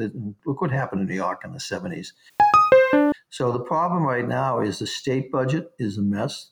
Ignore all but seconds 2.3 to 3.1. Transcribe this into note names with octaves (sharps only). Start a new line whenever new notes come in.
G#5
D#6
C5
D4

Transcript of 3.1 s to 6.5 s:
So the problem right now is the state budget is a mess.